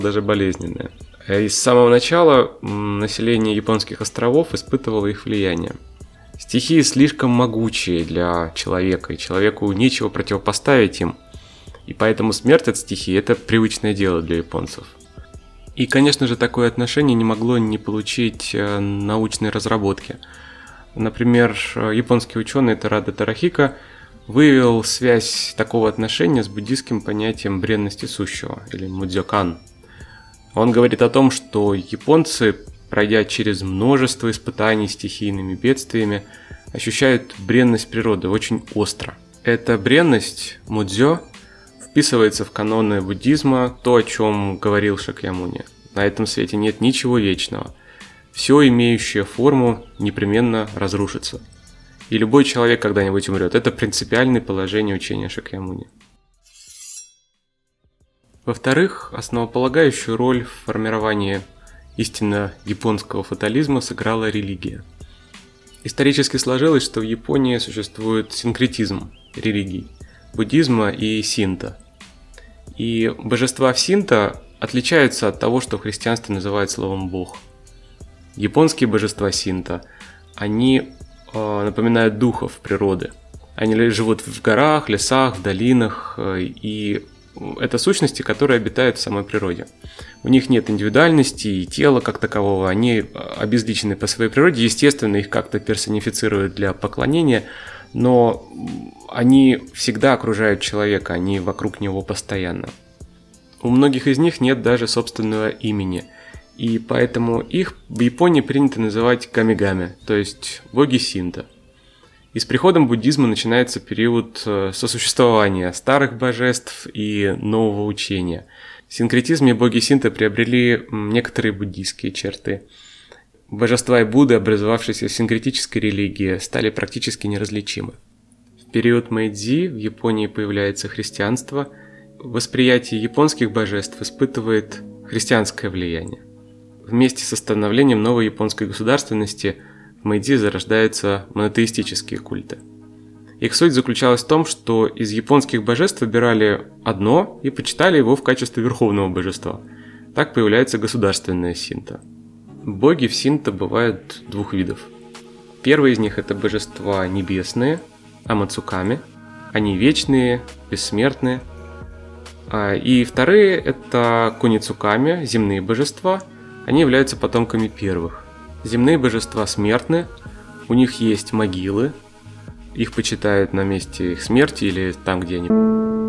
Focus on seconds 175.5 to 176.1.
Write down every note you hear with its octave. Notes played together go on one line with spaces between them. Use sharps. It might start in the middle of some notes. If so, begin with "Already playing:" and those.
Already playing: A3